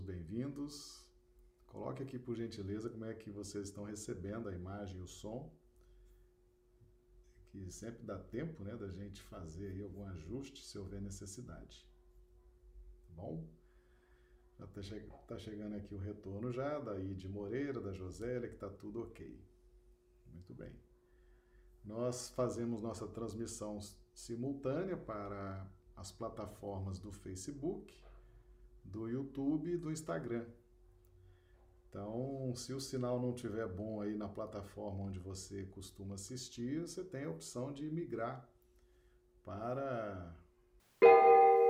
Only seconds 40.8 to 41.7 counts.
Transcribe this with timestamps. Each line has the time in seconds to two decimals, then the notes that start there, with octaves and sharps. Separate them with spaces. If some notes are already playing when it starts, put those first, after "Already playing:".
41.02 G4 A#4 E5 G5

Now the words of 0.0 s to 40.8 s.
bem-vindos. Coloque aqui, por gentileza, como é que vocês estão recebendo a imagem e o som. Que sempre dá tempo né, da gente fazer aí algum ajuste se houver necessidade. Tá bom? Está che tá chegando aqui o retorno já, daí de Moreira, da Josélia, que está tudo ok. Muito bem. Nós fazemos nossa transmissão simultânea para as plataformas do Facebook, do YouTube e do Instagram. Então, se o sinal não estiver bom aí na plataforma onde você costuma assistir, você tem a opção de migrar para